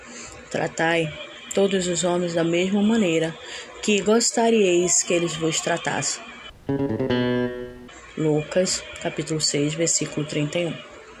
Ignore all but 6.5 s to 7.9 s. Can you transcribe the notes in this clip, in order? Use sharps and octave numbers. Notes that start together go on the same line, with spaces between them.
C#3
C#3
A2
C3
B2